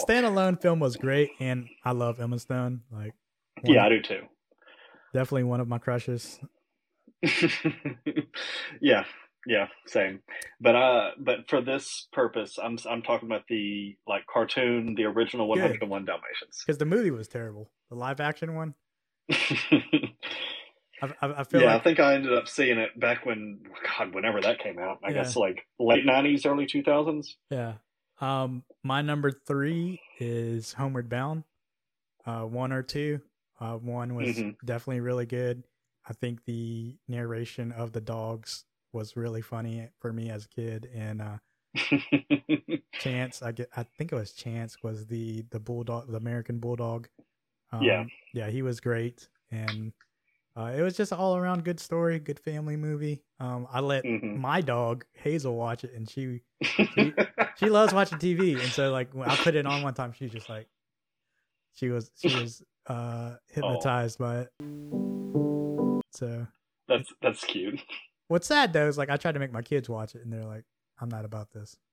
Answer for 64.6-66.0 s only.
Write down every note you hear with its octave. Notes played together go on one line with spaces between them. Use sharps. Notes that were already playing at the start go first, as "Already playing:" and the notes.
Already playing: D3
G3 B3
D3
G3 B3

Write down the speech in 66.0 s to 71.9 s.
So that's that's cute. what's sad though is like I tried to make my kids watch it, and they're like, "I'm not about this.